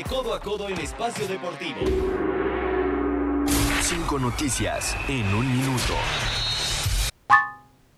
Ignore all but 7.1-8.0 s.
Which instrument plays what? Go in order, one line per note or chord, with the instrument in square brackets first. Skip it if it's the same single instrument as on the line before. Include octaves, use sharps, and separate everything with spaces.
[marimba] G#5 C6 C#6 D#6 A6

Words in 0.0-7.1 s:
codo a codo en espacio deportivo. Cinco noticias en un minuto.